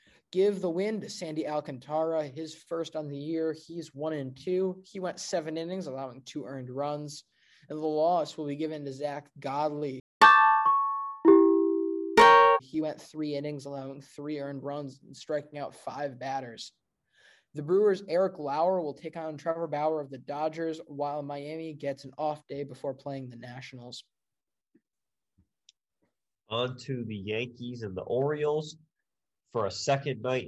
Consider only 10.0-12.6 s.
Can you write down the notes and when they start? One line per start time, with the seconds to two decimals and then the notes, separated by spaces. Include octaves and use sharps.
10.21 A5 C#6 D6 G6
10.66 C#6
11.25 E4 G4
12.17 A#4 C#5 G5